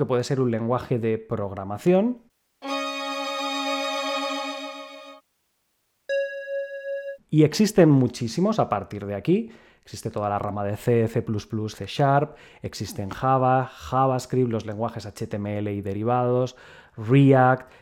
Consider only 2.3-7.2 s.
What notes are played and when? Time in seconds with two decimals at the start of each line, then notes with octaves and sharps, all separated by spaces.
2.65 C#4 D#5 C#6 D#6
6.09 C#5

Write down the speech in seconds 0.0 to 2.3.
que puede ser un lenguaje de programación